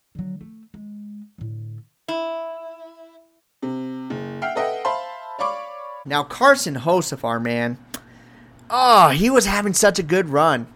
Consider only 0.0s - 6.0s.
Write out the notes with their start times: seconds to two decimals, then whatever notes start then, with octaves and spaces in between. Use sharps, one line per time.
0.15 D3 F#3
0.41 A3
0.74 G#3
1.38 A2 D3
2.08 E4
3.62 C3
4.10 F#1
4.42 E5 F#5 G5 F6 C7
4.55 A4 B4 D#5 E5 F#5 G5
4.85 C5 E5 F5 A5 B5 C6
5.39 C#5 D5 F5 B5 C#6 D6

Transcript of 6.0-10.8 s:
Now, Carson Hocevar, man, oh, he was having such a good run.